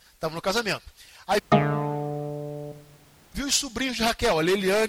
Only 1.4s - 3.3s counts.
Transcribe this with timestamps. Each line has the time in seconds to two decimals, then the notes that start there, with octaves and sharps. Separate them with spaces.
1.52 D3 G#3 A#3 D#4